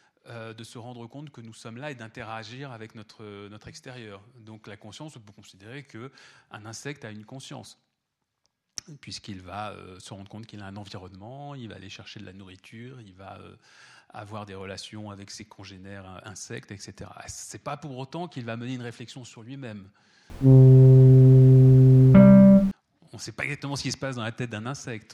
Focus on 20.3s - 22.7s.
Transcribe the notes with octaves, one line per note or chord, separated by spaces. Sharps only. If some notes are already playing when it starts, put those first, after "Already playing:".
C3
G3